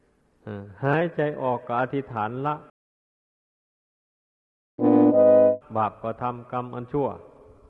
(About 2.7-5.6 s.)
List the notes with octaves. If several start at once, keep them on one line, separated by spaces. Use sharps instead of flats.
A#2 B3 D4
G#2 C4 B4 D#5